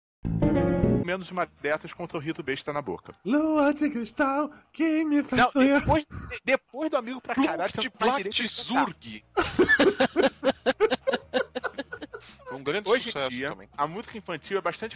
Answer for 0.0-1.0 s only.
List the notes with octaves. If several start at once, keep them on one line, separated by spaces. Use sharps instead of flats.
A1
C2 G#2 D#3 D4
F3 C#4
F1
B2 F#3 G#3 A#3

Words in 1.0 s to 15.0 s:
menos uma dessas com um sorriso besta na boca. Lua de cristal, que me faz Não, sonhar. depois, depois do amigo pra caralho, você não faz Plact direito de Foi um grande Hoje sucesso dia, também. a música infantil é bastante